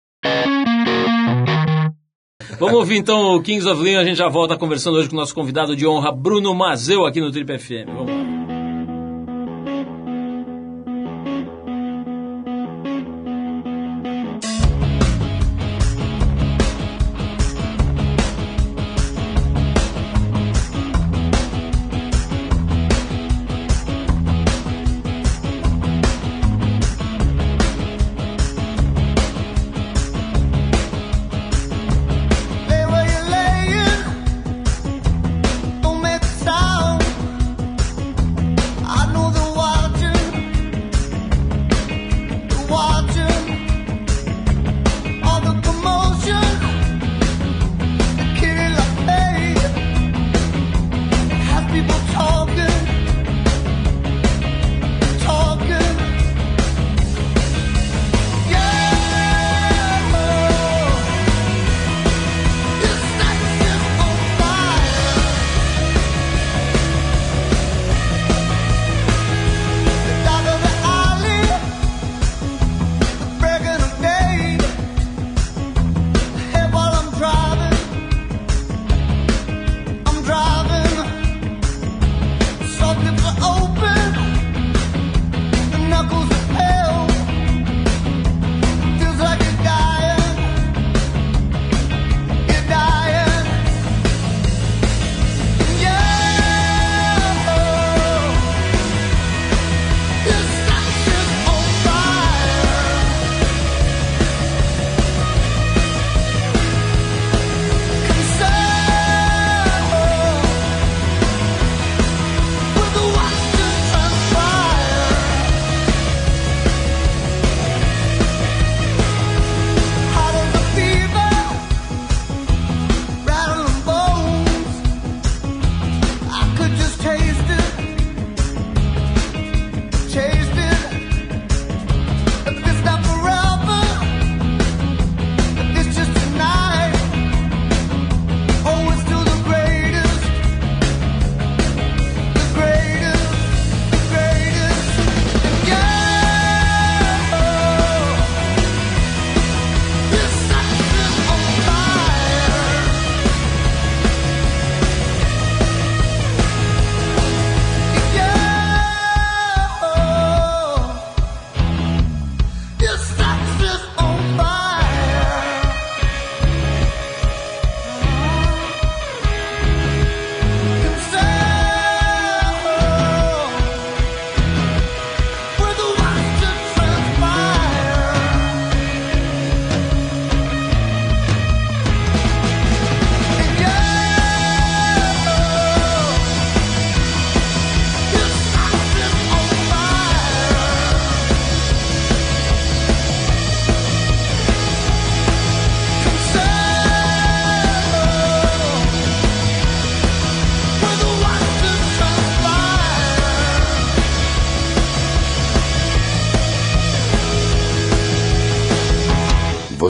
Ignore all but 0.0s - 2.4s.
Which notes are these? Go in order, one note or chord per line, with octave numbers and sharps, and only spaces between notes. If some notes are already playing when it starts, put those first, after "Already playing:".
C#4 B4 D#5
C#4
A#3
A#3 F#4 A#4
A#3
B2
D#3 F#4 A#4
D#3